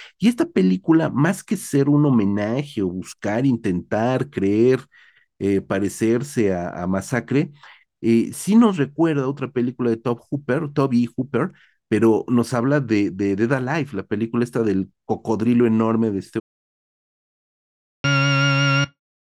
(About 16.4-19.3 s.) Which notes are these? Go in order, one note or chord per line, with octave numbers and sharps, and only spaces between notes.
C#3 F6